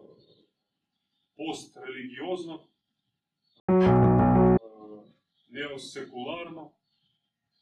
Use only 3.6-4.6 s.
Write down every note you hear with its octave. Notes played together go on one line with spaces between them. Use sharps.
F#3
B1
B1
B1
F#3